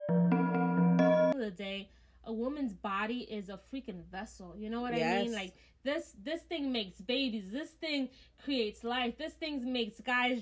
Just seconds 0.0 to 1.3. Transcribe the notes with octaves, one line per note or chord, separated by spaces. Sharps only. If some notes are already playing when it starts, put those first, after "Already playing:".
Already playing: D5
F3
C4
C4
F3
C4 D#5